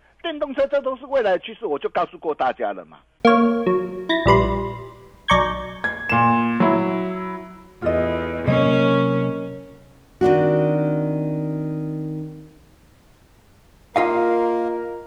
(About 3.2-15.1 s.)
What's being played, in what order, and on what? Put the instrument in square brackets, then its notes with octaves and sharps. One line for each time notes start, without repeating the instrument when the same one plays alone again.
[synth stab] A#3 C#5
F#3
E4 A6 A#6
A#1 G3 B4 C6
B1 D5 A#5 C#6 G6 G#6
[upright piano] G#6
A#2 E7
F#3 E4
[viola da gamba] E2 [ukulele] F4 A4 D#5
[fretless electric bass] C3 F#3 A#3 [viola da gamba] C#4 [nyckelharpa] A#4 C#5 [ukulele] D#5
[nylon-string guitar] D#3 C4 D4 F#4
[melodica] A#3 [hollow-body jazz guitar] F4 D#5 F5 [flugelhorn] A#4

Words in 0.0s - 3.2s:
电动车这都是未来的趋势，我就告诉过大家了嘛。